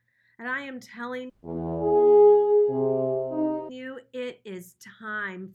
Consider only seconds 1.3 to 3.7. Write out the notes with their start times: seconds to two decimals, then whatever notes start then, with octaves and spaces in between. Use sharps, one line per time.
1.43 E2
1.80 G#4
2.69 C3
3.31 D#4